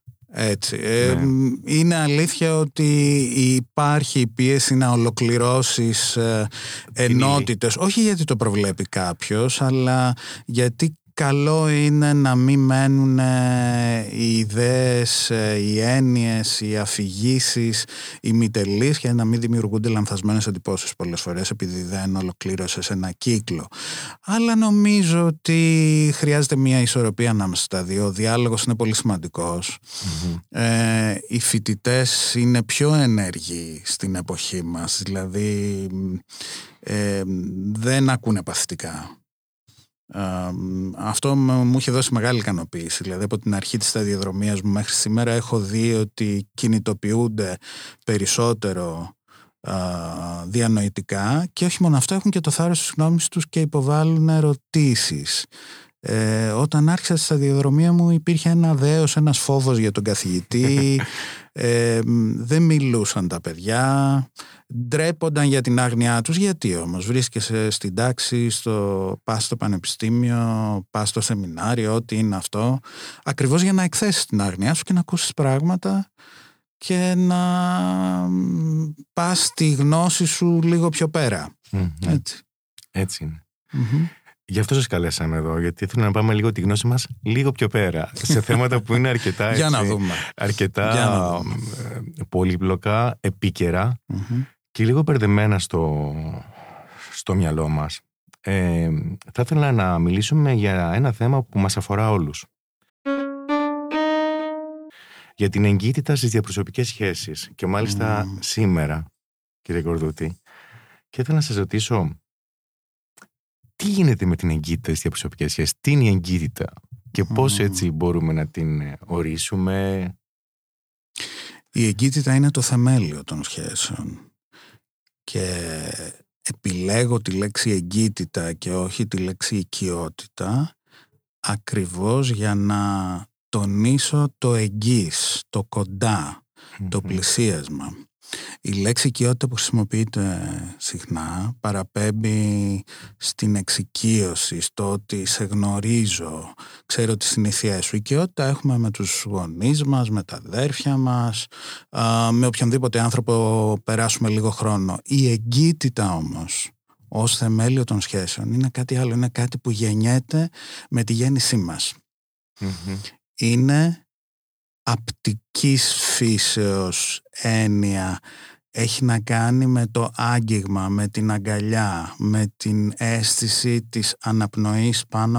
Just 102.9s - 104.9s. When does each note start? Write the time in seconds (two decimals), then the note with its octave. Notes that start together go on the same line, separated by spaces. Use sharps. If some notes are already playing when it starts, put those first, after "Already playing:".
103.06 C#4
103.49 D4
103.91 D#4